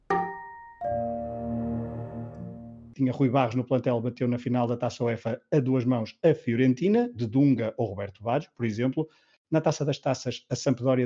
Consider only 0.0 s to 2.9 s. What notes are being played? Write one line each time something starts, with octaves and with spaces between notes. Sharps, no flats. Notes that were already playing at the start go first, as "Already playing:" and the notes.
G4 A#5 A#6
D#2 A#2 D5 F5